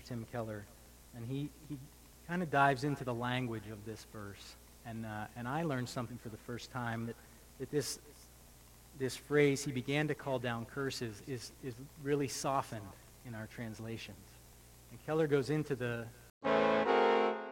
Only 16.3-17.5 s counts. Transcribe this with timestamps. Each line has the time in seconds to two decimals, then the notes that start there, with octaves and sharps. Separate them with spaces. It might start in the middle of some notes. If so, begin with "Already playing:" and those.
16.44 E2 A2 A3 C#4 B4 C5
16.85 A3 C4 F#4 G#4 A#4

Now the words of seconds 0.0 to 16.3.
Tim Keller, and he, he kind of dives into the language of this verse. And, uh, and I learned something for the first time that, that this, this phrase, he began to call down curses, is, is really softened in our translations. And Keller goes into the,